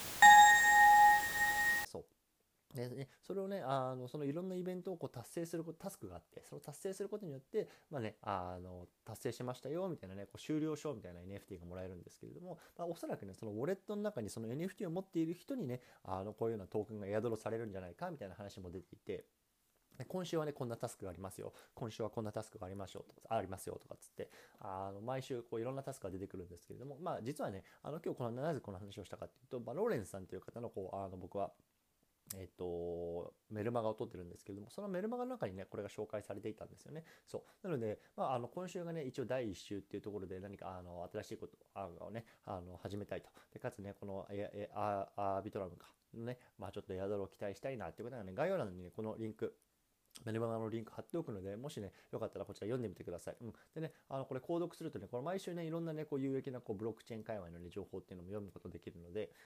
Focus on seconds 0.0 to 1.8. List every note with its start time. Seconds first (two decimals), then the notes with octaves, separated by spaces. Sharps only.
0.22 G#5 A#6